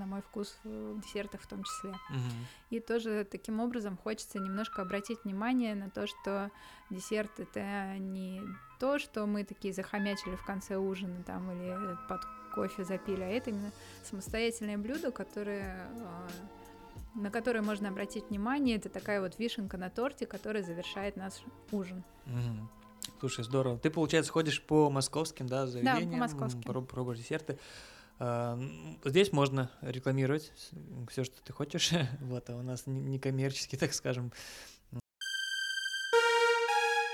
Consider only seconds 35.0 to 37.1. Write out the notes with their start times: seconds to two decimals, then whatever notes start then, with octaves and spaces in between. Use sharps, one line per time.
35.21 G6
36.13 A#4
36.68 G#5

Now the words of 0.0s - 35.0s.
мой вкус в десертах в том числе. Угу. И тоже таким образом хочется немножко обратить внимание на то, что десерт это не то, что мы такие захомячили в конце ужина там или под кофе запили, а это именно самостоятельное блюдо, которое а, на которое можно обратить внимание. Это такая вот вишенка на торте, которая завершает наш ужин. Угу. Слушай, здорово. Ты, получается, ходишь по московским, да, заведениям, да, по московским. Проб, пробуешь десерты. А, здесь можно рекламировать все, что ты хочешь. вот, а у нас не коммерческий, так скажем,